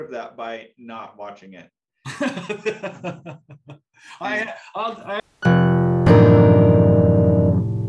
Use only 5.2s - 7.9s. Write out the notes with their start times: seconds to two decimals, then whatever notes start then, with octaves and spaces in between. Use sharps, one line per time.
5.42 F1 F#6
6.06 F#2 A2 E3 F3 A3 D4 D#4 A#4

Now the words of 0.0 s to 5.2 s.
of that by not watching it. I, I